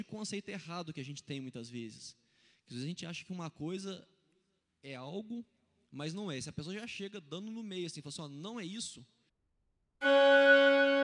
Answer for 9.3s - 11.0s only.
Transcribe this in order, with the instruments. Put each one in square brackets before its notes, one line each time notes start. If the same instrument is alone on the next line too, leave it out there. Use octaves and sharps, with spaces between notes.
[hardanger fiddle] C#4 [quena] F#6